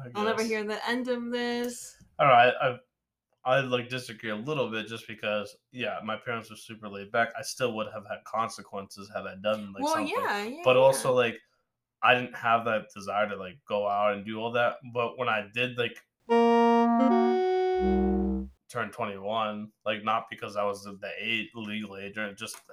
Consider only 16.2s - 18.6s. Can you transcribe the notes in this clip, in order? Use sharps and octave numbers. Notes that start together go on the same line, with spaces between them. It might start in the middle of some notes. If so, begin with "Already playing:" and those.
A#3 A#4
C4
F#4
C2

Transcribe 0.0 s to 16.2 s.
I I'll never hear the end of this. I don't know. I, I I like disagree a little bit just because yeah, my parents were super laid back. I still would have had consequences had I done like well, something. yeah, yeah. but yeah. also like I didn't have that desire to like go out and do all that. But when I did like